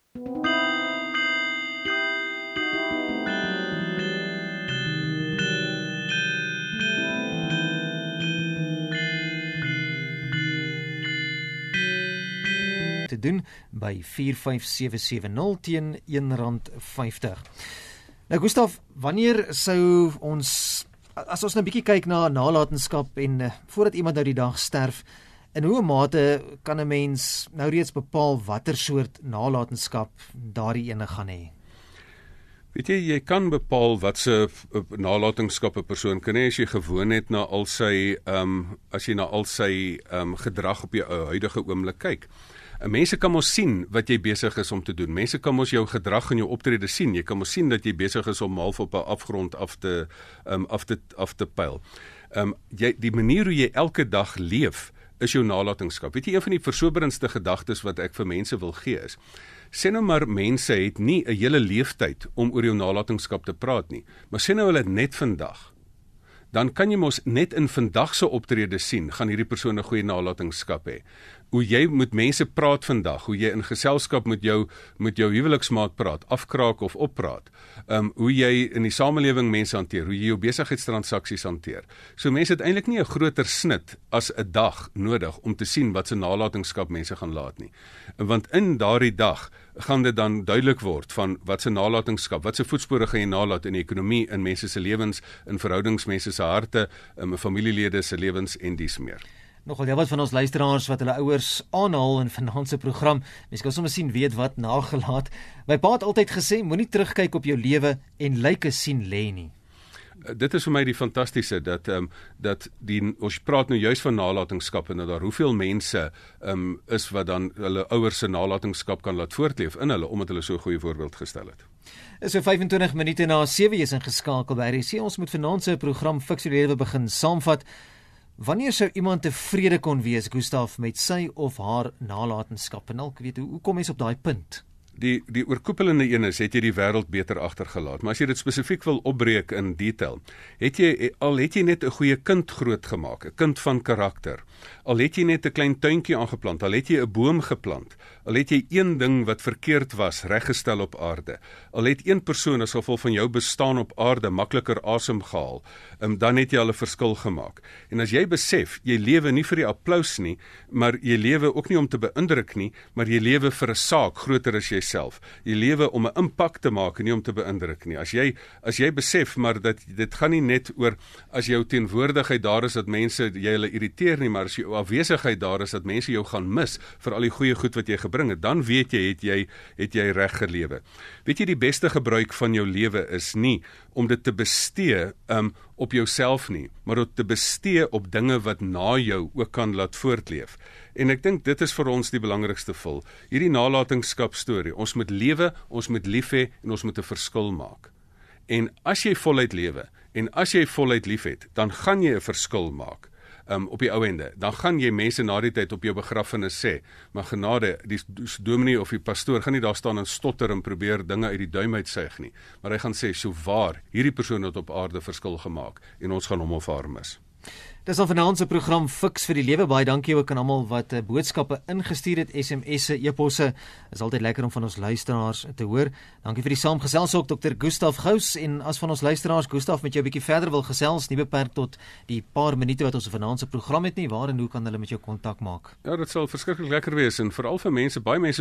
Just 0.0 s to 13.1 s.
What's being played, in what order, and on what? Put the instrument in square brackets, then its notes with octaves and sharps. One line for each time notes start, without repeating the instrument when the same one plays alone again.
[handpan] B3
C4
D#4
[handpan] C4 E4 [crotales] D#6 G6 C7 F#7
[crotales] D#6 G6 C7 F#7
[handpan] E4 G4 [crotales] D#6 G6 C7 F#7
[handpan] D#4 F#4 [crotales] D#6 G6 C7 F#7
[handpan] E4 G4
B3 D#4
A3 C4
[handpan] G3 [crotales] F#6 A6 E7 G7
[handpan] F#3
E3
F#3
[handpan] G3 [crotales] F#6 A6 E7 G7
[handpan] C3 [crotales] F#6 A6 E7 G7
[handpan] D#3
D#3
E3
G3
[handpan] F#3 [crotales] F#6 A6 E7 G7
[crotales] G6 D#7 G7
[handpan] A3
[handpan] G3 [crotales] G6 D#7 G7
[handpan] C4 E4
B3
A3 C4
E3
D#3
[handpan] E3 [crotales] G6 D#7 G7
[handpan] E3 [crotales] G6 D#7 G7
[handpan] E3
D#3
[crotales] F#6 A6 C7 F#7
[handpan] D#3
[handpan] C3 [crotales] F#6 A6 C7 F#7
[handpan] C3
[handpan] D#3 [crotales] F#6 A6 C7 F#7
[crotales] F#6 A6 C7 F#7
[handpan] F#3 [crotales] G6 B6 D#7 G7
[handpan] G3 [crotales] G6 B6 D#7 G7
[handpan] G3
E3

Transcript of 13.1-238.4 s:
te doen by 45770 teen R1.50. Nou Gustaf, wanneer sou ons as ons nou 'n bietjie kyk na nalatenskap en uh, voordat iemand nou die dag sterf, in hoe mate kan 'n mens nou reeds bepaal watter soort nalatenskap daardie ene gaan hê? Weet jy, jy kan bepaal wat se eh, nalatenskap 'n persoon kan hê as jy gewoon het na al sy ehm um, as jy na al sy ehm um, gedrag op jou huidige oomblik kyk. Mense kan mos sien wat jy besig is om te doen. Mense kan mos jou gedrag en jou optrede sien. Jy kan mos sien dat jy besig is om half op 'n afgrond af te um, af te af te pyl. Ehm um, jy die manier hoe jy elke dag leef is jou nalatenskap. Weet jy een van die versoberendste gedagtes wat ek vir mense wil gee is sê nou maar mense het nie 'n hele leeftyd om oor jou nalatenskap te praat nie. Maar sê nou hulle net vandag dan kan jy mos net in vandag se optrede sien gaan hierdie persoon 'n goeie nalatenskap hê hoe jy met mense praat vandag, hoe jy in geselskap met jou met jou huweliksmaat praat, afkraak of oppraat. Ehm um, hoe jy in die samelewing mense hanteer, hoe jy jou besigheidstransaksies hanteer. So mense het eintlik nie 'n groter snit as 'n dag nodig om te sien wat se nalatenskap mense gaan laat nie. Want in daardie dag gaan dit dan duidelik word van wat se nalatenskap, wat se voetspore gaan jy nalat in die ekonomie, in mense se lewens, in verhoudings mense se harte, in familielede se lewens en dies meer. Nogal ja wat van ons luisteraars wat hulle ouers aanhaal in vanaand se program. Mense kan sommer sien weet wat nagelaat. My pa het altyd gesê moenie terugkyk op jou lewe en lyke sien lê nie. Eh, dit is vir my die fantastiese dat ehm um, dat die ons praat nou juis van nalatenskap en dat daar hoeveel mense ehm um, is wat dan hulle ouers se nalatenskap kan laat voortleef in hulle omdat hulle so 'n goeie voorbeeld gestel het. Is so 25 minute na 7 is ingeskakel by RC. Ons moet vanaand se program Lewe begin saamvat. Wanneer sou iemand tevrede kon wees, Gustaf, met sy of haar nalatenskap? En ek weet hoe kom mens op daai punt? Die die oorkoepelende een is het jy die wêreld beter agtergelaat. Maar as jy dit spesifiek wil opbreek in detail, het jy al het jy net 'n goeie kind grootgemaak, 'n kind van karakter. Al het jy net 'n klein tuintjie aangeplant, al het jy 'n boom geplant, al het jy een ding wat verkeerd was reggestel op aarde. Al het een persoon as gevolg van jou bestaan op aarde makliker asem gehaal, um, dan het jy al 'n verskil gemaak. En as jy besef jy lewe nie vir die applous nie, maar jy lewe ook nie om te beïndruk nie, maar jy lewe vir 'n saak groter as jy jouself. Jy lewe om 'n impak te maak en nie om te beïndruk nie. As jy as jy besef maar dat dit gaan nie net oor as jou teenwoordigheid daar is dat mense jy hulle irriteer nie, maar as jou afwesigheid daar is dat mense jou gaan mis vir al die goeie goed wat jy gebring het, dan weet jy het jy het jy reg gelewe. Weet jy die beste gebruik van jou lewe is nie om dit te bestee um op jouself nie, maar om te bestee op dinge wat na jou ook kan laat voortleef. En ek dink dit is vir ons die belangrikste vol. Hierdie nalatenskap storie. Ons moet lewe, ons moet lief hê en ons moet 'n verskil maak. En as jy voluit lewe en as jy voluit liefhet, dan gaan jy 'n verskil maak. Um op die ou ende, dan gaan jy mense na die tyd op jou begrafnis sê, maar genade, die dominee of die pastoor gaan nie daar staan en stotter en probeer dinge uit die duim uitsuig nie, maar hy gaan sê, "So waar, hierdie persoon het op aarde verskil gemaak en ons gaan hom of haar mis." Dis al vanaand se program Fix vir die Lewe. Baie dankie ook aan almal wat uh, boodskappe ingestuur het, SMS'e, e-posse. Is altyd lekker om van ons luisteraars te hoor. Dankie vir die saamgesels ook Dr. Gustaf Gous en as van ons luisteraars Gustaf met jou 'n bietjie verder wil gesels, nie beperk tot die paar minute wat ons vanaand se program het nie. Waar en hoe kan hulle met jou kontak maak? Ja, dit sal verskriklik lekker wees en veral vir mense, baie mense